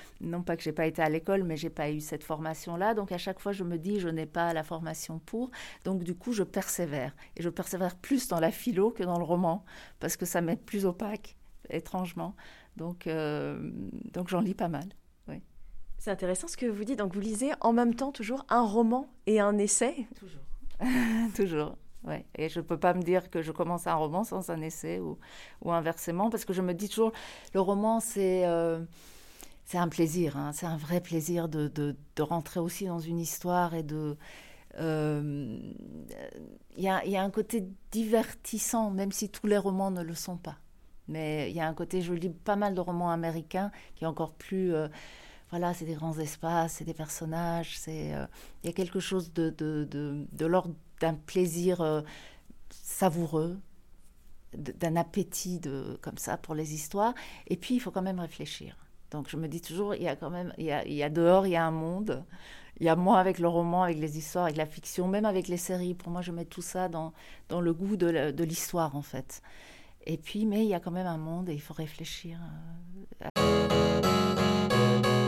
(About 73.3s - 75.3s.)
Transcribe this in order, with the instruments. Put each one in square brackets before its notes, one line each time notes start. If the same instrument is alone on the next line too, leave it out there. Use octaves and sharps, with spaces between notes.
[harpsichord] E2 C#3 G#3 C#5
E2 C#3 G#3
F#2 C#3 G#3 E5
F#2 C#3 G#3
C#2 B2 G#3 C#5
B2 G#3 C#5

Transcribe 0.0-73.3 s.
Non pas que j'ai pas été à l'école, mais j'ai pas eu cette formation-là. Donc, à chaque fois, je me dis, je n'ai pas la formation pour. Donc, du coup, je persévère. Et je persévère plus dans la philo que dans le roman, parce que ça m'est plus opaque étrangement. Donc, euh, donc j'en lis pas mal. Oui. C'est intéressant ce que vous dites. Donc vous lisez en même temps toujours un roman et un essai? Toujours. toujours. Ouais. Et je ne peux pas me dire que je commence un roman sans un essai ou, ou inversement, parce que je me dis toujours, le roman, c'est euh, c'est un plaisir, hein. c'est un vrai plaisir de, de, de, rentrer aussi dans une histoire et de... Il euh, y, a, y a un côté divertissant, même si tous les romans ne le sont pas. Mais il y a un côté, je lis pas mal de romans américains qui est encore plus. Euh, voilà, c'est des grands espaces, c'est des personnages, c'est. Euh, il y a quelque chose de, l'ordre d'un plaisir euh, savoureux, d'un appétit de, comme ça pour les histoires. Et puis, il faut quand même réfléchir. Donc, je me dis toujours, il y a quand même. Il y a, dehors, il y a un monde. Il y a moi avec le roman, avec les histoires, avec la fiction, même avec les séries. Pour moi, je mets tout ça dans le goût de l'histoire, en fait. Et puis, mais il y a quand même un monde et il faut réfléchir euh,